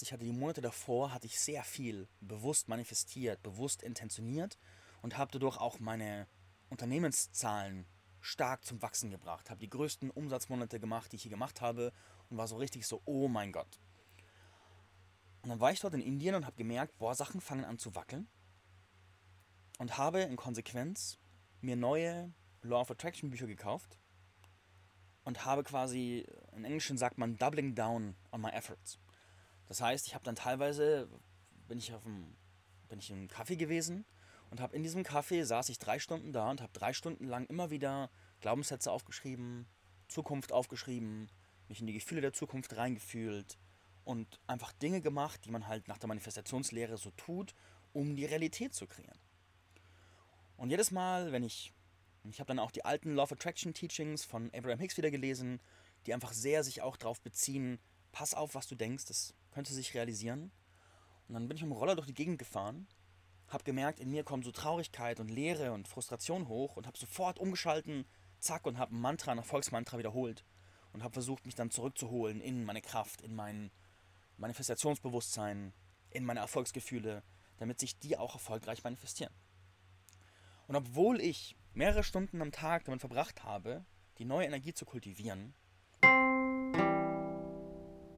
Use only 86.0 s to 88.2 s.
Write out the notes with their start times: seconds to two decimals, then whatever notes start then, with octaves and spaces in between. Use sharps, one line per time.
86.03 C4 C7
86.74 E3 G3